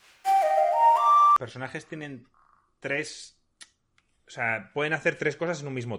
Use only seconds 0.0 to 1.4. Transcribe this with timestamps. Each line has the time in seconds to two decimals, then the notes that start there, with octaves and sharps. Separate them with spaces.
0.26 G5
0.42 D#5
0.58 F5
0.73 A#5
0.97 D6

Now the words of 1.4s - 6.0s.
personajes tienen tres... O sea, pueden hacer tres cosas en un mismo